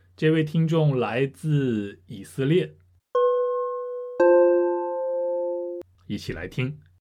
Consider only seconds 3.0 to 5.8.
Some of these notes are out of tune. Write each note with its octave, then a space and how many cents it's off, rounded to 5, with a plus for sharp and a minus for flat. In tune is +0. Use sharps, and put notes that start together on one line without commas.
B4 +0 C6 +40
F4 +0 C5 +5 A5 +0